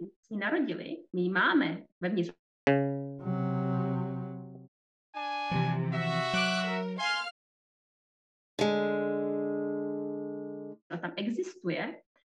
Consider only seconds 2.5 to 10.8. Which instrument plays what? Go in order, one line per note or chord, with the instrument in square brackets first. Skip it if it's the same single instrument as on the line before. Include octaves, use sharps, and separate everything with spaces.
[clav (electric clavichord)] C#3
[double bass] C3 F#3
[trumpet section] D4 G#5
[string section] C3 [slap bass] E3 F3
[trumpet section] F#4 E5
[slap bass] F#3 [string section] D6 F#6
[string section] A#4
[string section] F5 F6 [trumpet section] G#5 C6
[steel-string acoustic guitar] D3 G#3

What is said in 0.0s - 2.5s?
s ní narodili, my ji máme vevnitř,